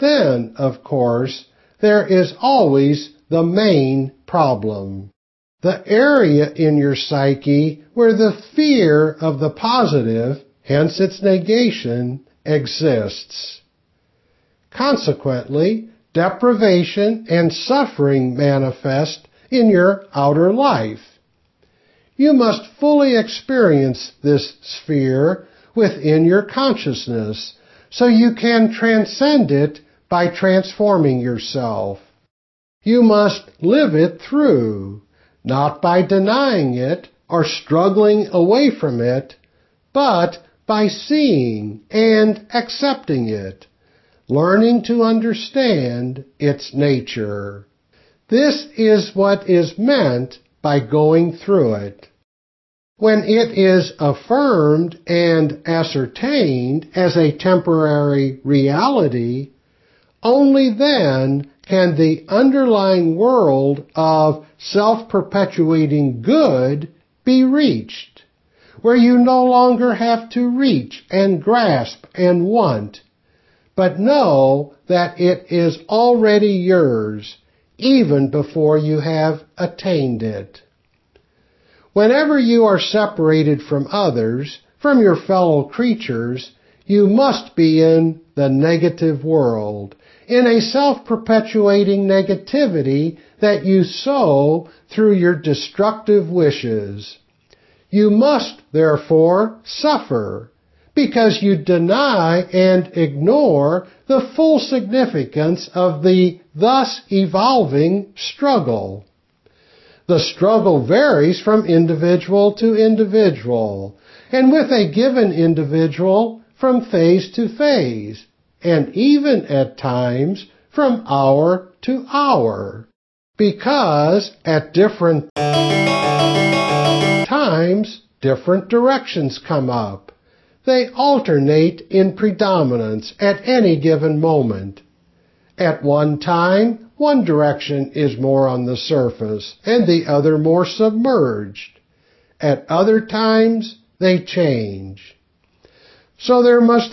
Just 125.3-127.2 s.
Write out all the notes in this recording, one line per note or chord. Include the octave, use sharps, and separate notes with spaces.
D3
E4
G3
C#4
D3
E4
G3
C#4
D3
E4
G3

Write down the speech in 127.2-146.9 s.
times, different directions come up. They alternate in predominance at any given moment. At one time, one direction is more on the surface and the other more submerged. At other times, they change. So there must